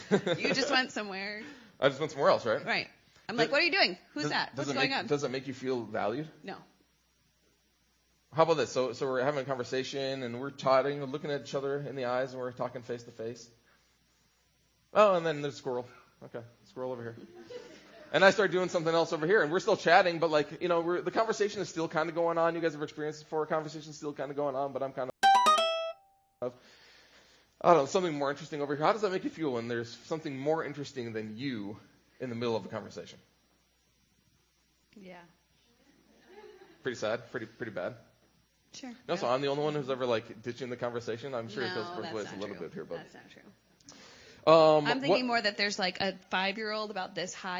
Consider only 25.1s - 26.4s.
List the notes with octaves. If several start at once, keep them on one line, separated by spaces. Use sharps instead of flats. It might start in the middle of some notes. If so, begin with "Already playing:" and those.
G5
B5
D#5
E5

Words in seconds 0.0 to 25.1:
you just went somewhere. I just went somewhere else, right? Right. I'm like, what are you doing? Who's does, that? What's going make, on? Does it make you feel valued? No. How about this? So, so we're having a conversation and we're chatting, looking at each other in the eyes, and we're talking face to face. Oh, and then there's a squirrel. Okay, squirrel over here. And I start doing something else over here, and we're still chatting, but like, you know, the conversation is still kind of going on. You guys have experienced before, conversation is still kind of going on, but I'm kind